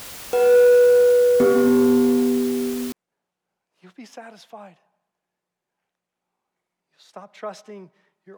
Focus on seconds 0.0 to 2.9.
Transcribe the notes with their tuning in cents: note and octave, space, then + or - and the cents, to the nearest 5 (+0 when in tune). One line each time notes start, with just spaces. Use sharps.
B4 -15 F#5 +15
B3 +0 G4 +0